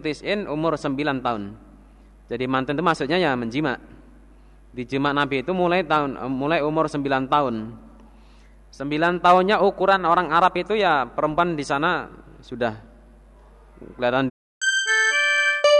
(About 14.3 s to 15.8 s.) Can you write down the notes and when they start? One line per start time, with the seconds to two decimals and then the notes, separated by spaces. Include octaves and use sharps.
14.62 G6
14.87 A4 G6
15.12 D5
15.64 D5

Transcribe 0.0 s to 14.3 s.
tis'in umur 9 tahun. Jadi manten itu maksudnya ya menjima di jemaah Nabi itu mulai tahun eh, mulai umur 9 tahun. 9 tahunnya ukuran orang Arab itu ya perempuan di sana sudah kelihatan